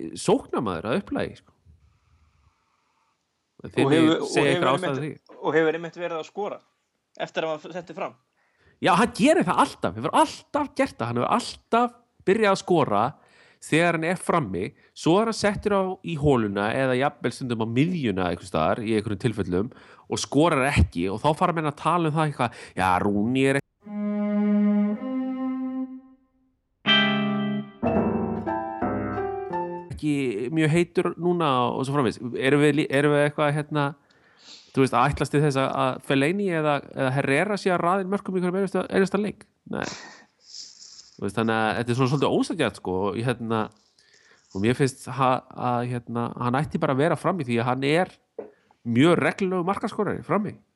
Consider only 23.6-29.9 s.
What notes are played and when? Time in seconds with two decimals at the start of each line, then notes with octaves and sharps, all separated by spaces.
23.83 G#3
24.95 C4
26.86 C#3 G#3 G4 E5 G5
27.82 F1 A#1 D#3 E5 E7
27.96 D#2 G#2 E3 F#3 G3 A3
28.46 E4 G5 A5
28.82 C2 G#2
29.16 F#4 G4
29.50 F3 A5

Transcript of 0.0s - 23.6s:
sóknamaður að upplægi sko. og hefur, og, hefur einmitt, og hefur einmitt verið að skora eftir að hann setti fram? Já, hann gerir það alltaf, hefur alltaf gert það, hann hefur alltaf byrjað að skora þegar hann er frammi, svo er hann settur á í hóluna eða jafnvel stundum á miðjuna eitthvað staðar í einhverjum tilfellum og skorar ekki og þá fara menn að tala um það eitthvað, já, Rúni er